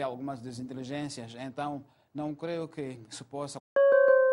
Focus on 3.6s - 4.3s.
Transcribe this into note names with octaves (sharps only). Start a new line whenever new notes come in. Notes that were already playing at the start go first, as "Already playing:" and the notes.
C#5
C5
C5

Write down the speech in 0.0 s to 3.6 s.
algumas desinteligências. Então, não creio que se possa